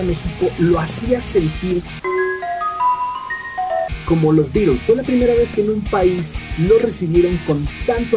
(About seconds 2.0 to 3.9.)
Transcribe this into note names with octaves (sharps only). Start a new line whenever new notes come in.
F#4
G#6
F5
D#6
B5
B5
C6
A#6
F#5
E5